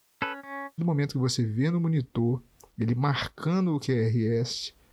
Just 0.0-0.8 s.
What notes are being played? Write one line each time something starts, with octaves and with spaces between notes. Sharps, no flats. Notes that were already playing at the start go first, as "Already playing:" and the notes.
C#4 A4 B4
C#4